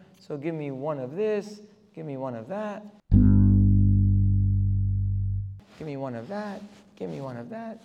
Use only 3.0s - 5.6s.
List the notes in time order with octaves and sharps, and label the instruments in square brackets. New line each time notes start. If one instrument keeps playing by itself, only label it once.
[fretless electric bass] G1 G2 B3